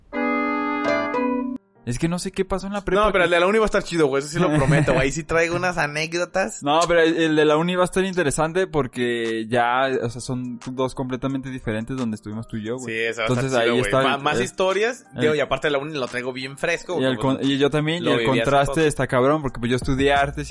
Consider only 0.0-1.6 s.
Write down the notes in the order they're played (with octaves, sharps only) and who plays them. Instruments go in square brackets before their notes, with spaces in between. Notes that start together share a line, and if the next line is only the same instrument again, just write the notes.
[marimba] B3 B4 G#5 [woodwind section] D4 G#4
[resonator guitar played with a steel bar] A2 D5
[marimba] B3 C#4 [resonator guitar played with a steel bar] B4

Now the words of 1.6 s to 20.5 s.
es que no sé qué pasó en la prepa. No, pero que- el de la uni va a estar chido, güey. Eso sí lo prometo, güey. Ahí sí traigo unas anécdotas. No, pero el de la uni va a estar interesante porque ya, o sea, son dos completamente diferentes donde estuvimos tú y yo, Sí, güey. eso va a Entonces, estar chido, ahí está el- Más el- historias. el- Digo, y aparte de la uni lo traigo bien fresco. y, con- y yo también, y el contraste está cabrón porque pues yo estudié artes